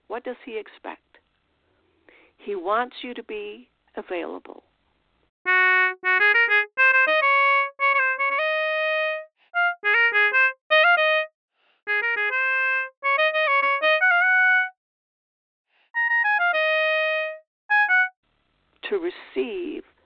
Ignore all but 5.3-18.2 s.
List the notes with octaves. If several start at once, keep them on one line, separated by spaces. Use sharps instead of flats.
F#4
F#4
G#4
A#4
G#4
C5
C5
D#5
C#5
C#5
C#5
C5
C#5
C#5
D#5
F5
G#4
A#4
G#4
C5
D#5
F5
D#5
G#4
A#4
G#4
C5
C#5
D#5
D#5
C#5
C#5
D#5
F#5
F5
F#5
A#5
A#5
G#5
F5
D#5
G#5
F#5